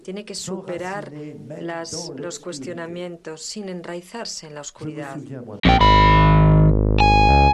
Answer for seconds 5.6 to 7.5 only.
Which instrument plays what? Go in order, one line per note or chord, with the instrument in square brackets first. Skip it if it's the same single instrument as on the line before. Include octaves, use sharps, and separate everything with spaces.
[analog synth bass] A#1 [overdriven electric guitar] F2 G5
[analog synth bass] G#1 [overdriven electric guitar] D#3 B5
[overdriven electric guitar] G#5
[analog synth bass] C#2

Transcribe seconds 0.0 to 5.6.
Tiene que superar las, los cuestionamientos sin enraizarse en la oscuridad.